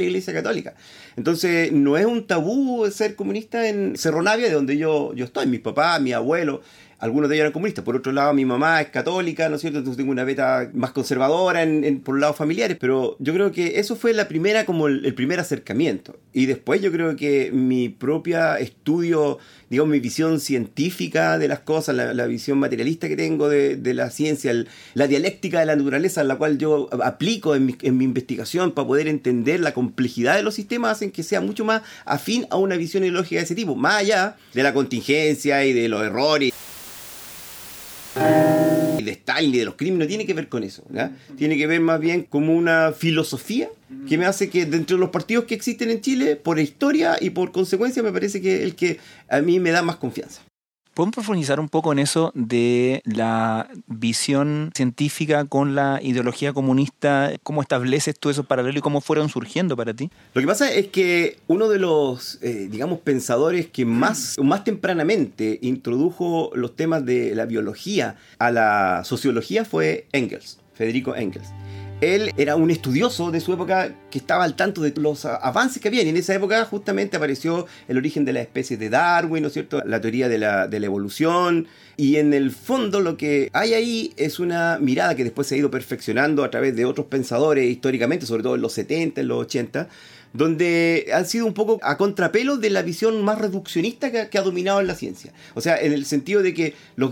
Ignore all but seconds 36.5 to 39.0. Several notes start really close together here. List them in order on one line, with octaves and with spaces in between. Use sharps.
C3 D#3 E3